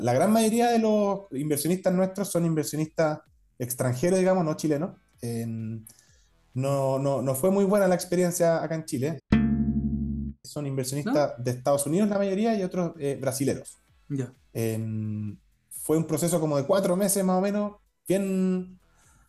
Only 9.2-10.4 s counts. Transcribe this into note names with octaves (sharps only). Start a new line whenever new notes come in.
C#2 A3 A#3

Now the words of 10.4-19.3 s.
Son inversionistas de Estados Unidos la mayoría y otros eh, brasileros. Ya fue un proceso como de cuatro meses más o menos, bien